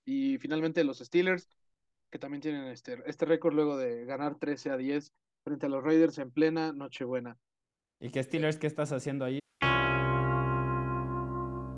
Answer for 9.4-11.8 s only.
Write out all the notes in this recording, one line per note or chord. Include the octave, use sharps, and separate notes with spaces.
C2 C#4 F4